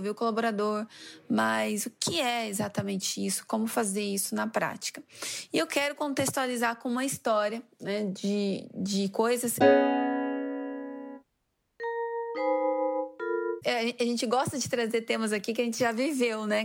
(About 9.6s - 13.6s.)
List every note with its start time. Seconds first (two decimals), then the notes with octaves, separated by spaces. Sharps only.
9.61 B3 C#4 G#4 D#5 F#5
11.80 A#4 A#5
12.35 D#4 B4 C5 G#5 B5
13.19 F4 A4 A#4 B5